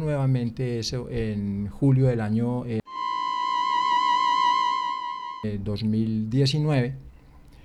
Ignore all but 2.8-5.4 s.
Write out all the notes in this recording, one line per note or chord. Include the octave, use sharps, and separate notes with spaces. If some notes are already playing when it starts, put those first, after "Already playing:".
B5 C6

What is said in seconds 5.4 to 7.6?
2019